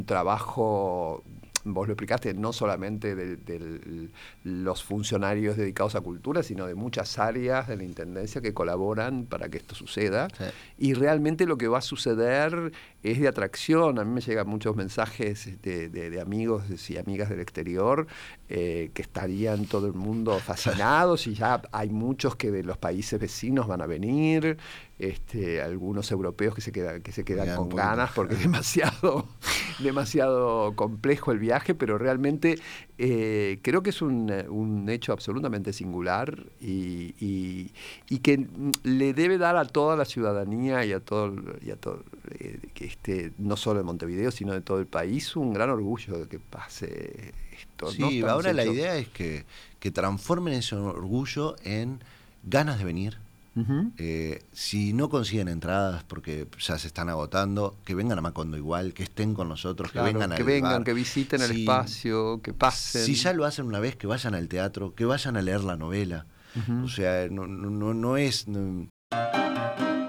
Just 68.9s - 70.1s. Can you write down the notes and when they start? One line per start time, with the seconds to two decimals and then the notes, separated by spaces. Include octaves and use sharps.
69.12 A#2 F5
69.33 G3 C4 D#4 G5
69.55 A#2
69.77 G3 C4 D#4